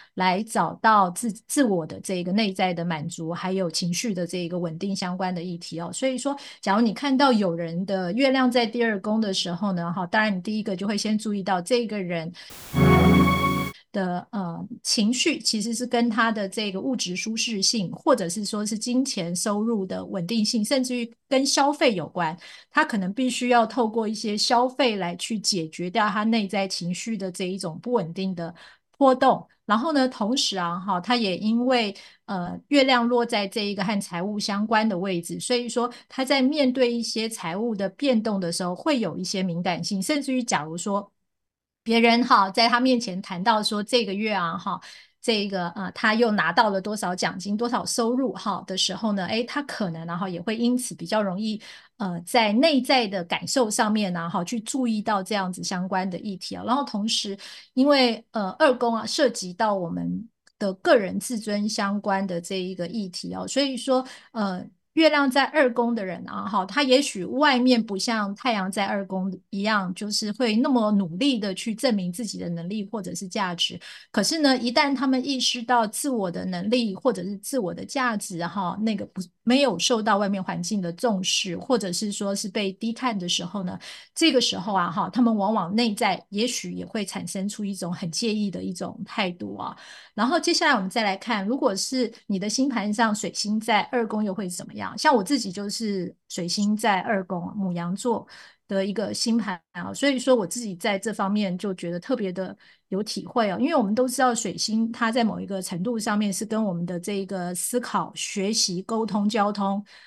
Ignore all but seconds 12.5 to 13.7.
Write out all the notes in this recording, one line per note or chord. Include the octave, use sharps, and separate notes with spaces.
E2 C#3 F#3 C#6